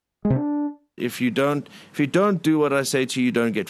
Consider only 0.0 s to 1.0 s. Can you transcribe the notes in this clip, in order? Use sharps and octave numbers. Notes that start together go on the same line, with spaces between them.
G#3
C3
D4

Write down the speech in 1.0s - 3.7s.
If you don't if you don't do what I say to you, you don't get